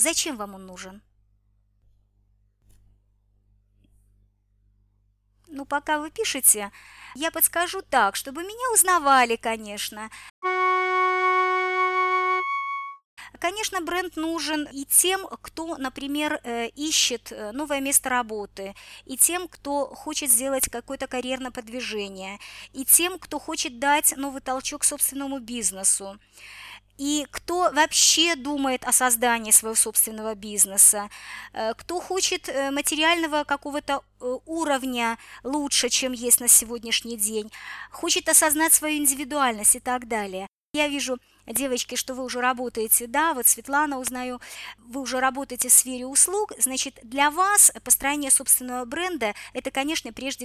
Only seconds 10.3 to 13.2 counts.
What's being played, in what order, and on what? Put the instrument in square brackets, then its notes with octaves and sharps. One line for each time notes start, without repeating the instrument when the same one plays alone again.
[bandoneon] F#4 [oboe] C#6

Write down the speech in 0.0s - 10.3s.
Зачем вам он нужен? Ну, пока вы пишете, я подскажу так, чтобы меня узнавали, конечно.